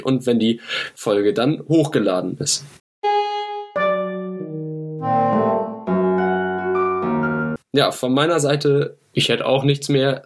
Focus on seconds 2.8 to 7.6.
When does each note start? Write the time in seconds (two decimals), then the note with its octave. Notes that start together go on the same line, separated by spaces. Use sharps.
3.04 G#4
3.76 F#3 D5
4.40 D#3
5.01 A#2 C4
5.33 G3 A3
5.87 F#2
6.18 F#5
6.58 F#4
6.75 D6
7.02 D#2
7.23 F6